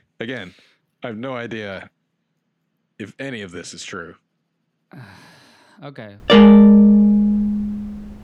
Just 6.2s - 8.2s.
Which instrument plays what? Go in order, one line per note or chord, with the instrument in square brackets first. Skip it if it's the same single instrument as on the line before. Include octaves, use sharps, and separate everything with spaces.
[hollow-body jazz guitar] G#3 A#4 D5